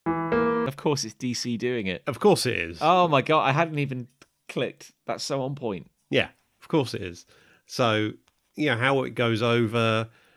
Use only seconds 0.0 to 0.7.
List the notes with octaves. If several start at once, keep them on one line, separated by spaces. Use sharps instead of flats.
E3
A#3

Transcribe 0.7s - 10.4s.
of course, it's DC doing it. Of course it is. Oh my god! I hadn't even clicked. That's so on point. Yeah, of course it is. So, yeah, how it goes over.